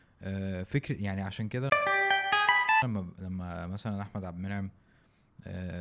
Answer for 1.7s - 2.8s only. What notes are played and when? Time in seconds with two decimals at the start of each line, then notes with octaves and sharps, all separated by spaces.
1.72 D5
1.87 G4
2.10 G5
2.32 G#4
2.49 B5
2.69 A5